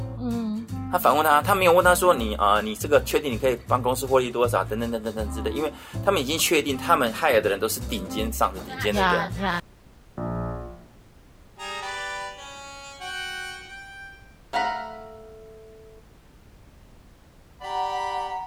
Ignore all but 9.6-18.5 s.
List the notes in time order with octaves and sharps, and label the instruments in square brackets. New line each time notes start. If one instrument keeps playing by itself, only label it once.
[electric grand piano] A#1
[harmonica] G3 G#4 A#5
G4 B4 D5
C#4
F#4 F#5 G5
G5
[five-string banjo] A3 F5 F#5 A#5 B5
[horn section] G4 D5 B5 [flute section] F#5 A#5